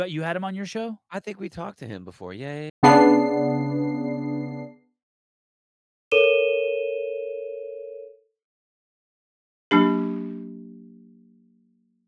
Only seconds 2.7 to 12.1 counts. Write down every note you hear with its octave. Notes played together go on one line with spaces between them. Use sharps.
C#3 B3 D4 C7
A4 A#4 C#5 D#7 E7 G7
F#3 A#3 D4 G4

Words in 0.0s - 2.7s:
you had him on your show? I think we talked to him before. Yeah, yeah,